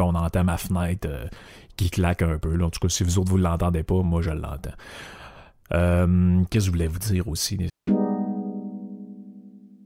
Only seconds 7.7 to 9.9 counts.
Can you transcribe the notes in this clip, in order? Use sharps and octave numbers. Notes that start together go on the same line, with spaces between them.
G3 G#3 B3 D#4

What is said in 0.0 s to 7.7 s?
on entend ma fenêtre euh, qui claque un peu. Là. En tout cas, si vous autres vous l'entendez pas, moi je l'entends. Euh, Qu'est-ce que je voulais vous dire aussi?